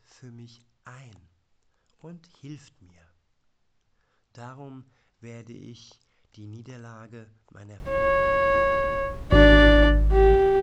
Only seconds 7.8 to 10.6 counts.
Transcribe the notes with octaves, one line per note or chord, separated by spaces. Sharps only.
C#5
G#1 D4 D5
G4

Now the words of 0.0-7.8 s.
für mich ein und hilft mir. Darum werde ich die Niederlage meiner